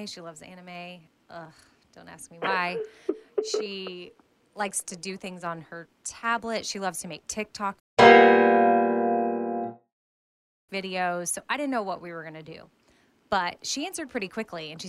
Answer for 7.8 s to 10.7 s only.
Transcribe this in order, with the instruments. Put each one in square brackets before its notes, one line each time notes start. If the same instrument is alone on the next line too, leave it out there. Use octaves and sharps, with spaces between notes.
[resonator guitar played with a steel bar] A#2 G3 A#3 B3